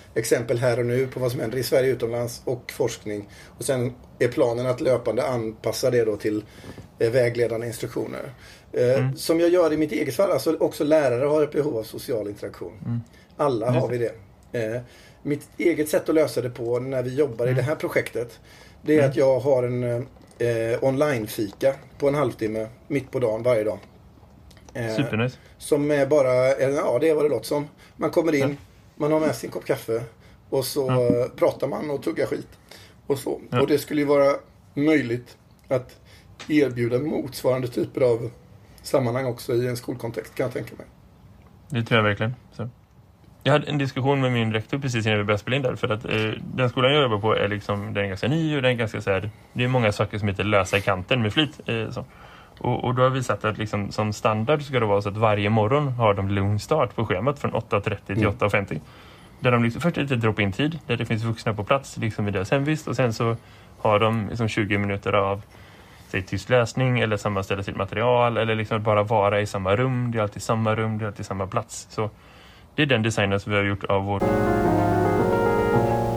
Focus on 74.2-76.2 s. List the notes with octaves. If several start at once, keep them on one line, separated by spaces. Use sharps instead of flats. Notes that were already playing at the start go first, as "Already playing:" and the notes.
Already playing: A#1 G#2 F#3 G#4
F#4
F4
G#1 G#2 F3 D#4
F4
F#4
G#4
A#1 G#2 F#3 A#4
A#4
G#4
A#4
A#1 A#2 F#3 G#5
G#5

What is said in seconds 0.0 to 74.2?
exempel här och nu på vad som händer i Sverige utomlands och forskning. Och sen är planen att löpande anpassa det då till eh, vägledande instruktioner. Eh, Mm. Som jag gör i mitt eget fall, alltså också lärare har ett behov av social interaktion. Alla Mm. Just har vi det. Eh, mitt eget sätt att lösa det på när vi jobbar i det här projektet. Det är att jag har en eh, online-fika på en halvtimme mitt på dagen varje dag. Eh, Supernice. som är bara, eller ja det är vad det låter som. Man kommer in, Ja. man har med sin kopp kaffe och så eh, pratar man och tuggar skit. Och, så. Ja. och det skulle ju vara möjligt att erbjuda motsvarande typer av sammanhang också i en skolkontext kan jag tänka mig. Det tror jag verkligen. Så. Jag hade en diskussion med min rektor precis innan vi började spela in där. För att eh, den skolan jag jobbar på är liksom, den är ganska ny och den är ganska så här, Det är många saker som heter lösa i kanten med flit. Eh. Och, och då har vi satt att liksom, som standard ska det vara så att varje morgon har de lugn start på schemat från 8.30 till Mm. 8.50. Där de liksom, först är lite drop-in tid där det finns vuxna på plats liksom i deras hemvist och sen så har de liksom 20 minuter av säg, tyst läsning eller sammanställa sitt material eller liksom bara vara i samma rum. Det är alltid samma rum, det är alltid samma plats. Så det är den designen som vi har gjort av vår